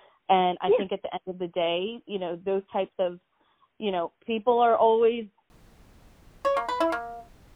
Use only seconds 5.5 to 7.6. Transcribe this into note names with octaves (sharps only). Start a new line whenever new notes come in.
C#5
A#3
B4
E4
A#3